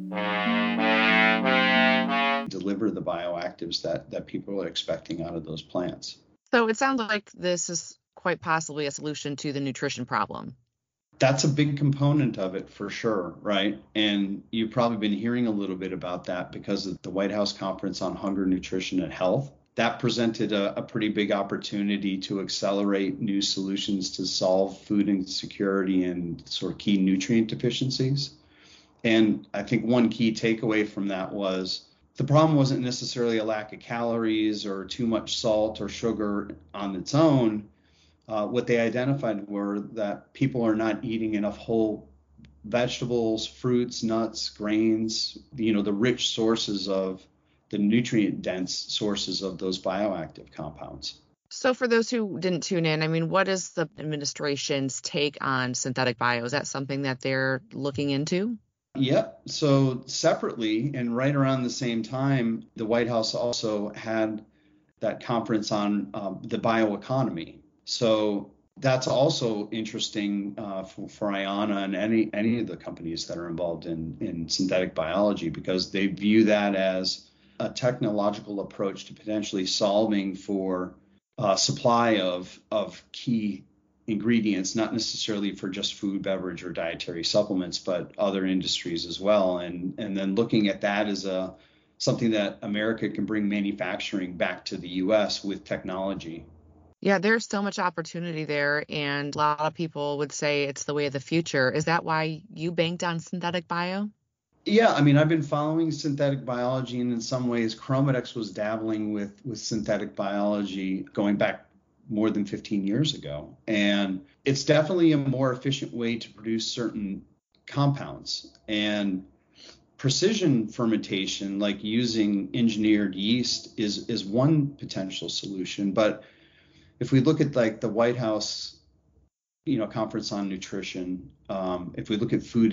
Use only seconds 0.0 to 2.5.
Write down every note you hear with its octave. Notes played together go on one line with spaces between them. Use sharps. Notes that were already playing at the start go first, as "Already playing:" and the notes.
Already playing: F#3 D4
G#2 F#3
A#3
A2 D4
F#3
C3 F#3
A#3
C#3 A#3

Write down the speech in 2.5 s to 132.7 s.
deliver the bioactives that, that people are expecting out of those plants. So it sounds like this is quite possibly a solution to the nutrition problem. That's a big component of it for sure, right? And you've probably been hearing a little bit about that because of the White House Conference on Hunger, Nutrition, and Health. That presented a, a pretty big opportunity to accelerate new solutions to solve food insecurity and sort of key nutrient deficiencies. And I think one key takeaway from that was the problem wasn't necessarily a lack of calories or too much salt or sugar on its own. Uh, what they identified were that people are not eating enough whole vegetables, fruits, nuts, grains, you know, the rich sources of the nutrient dense sources of those bioactive compounds. So, for those who didn't tune in, I mean, what is the administration's take on synthetic bio? Is that something that they're looking into? Yep. So separately and right around the same time, the White House also had that conference on um, the bioeconomy. So that's also interesting uh, for, for Ayana and any any of the companies that are involved in in synthetic biology because they view that as a technological approach to potentially solving for uh, supply of of key ingredients, not necessarily for just food, beverage, or dietary supplements, but other industries as well. And and then looking at that as a something that America can bring manufacturing back to the U.S. with technology. Yeah, there's so much opportunity there, and a lot of people would say it's the way of the future. Is that why you banked on synthetic bio? Yeah, I mean, I've been following synthetic biology, and in some ways, Chromadex was dabbling with with synthetic biology going back more than 15 years ago. And it's definitely a more efficient way to produce certain compounds. And precision fermentation, like using engineered yeast, is is one potential solution. But if we look at like the White House, you know, conference on nutrition, um, if we look at food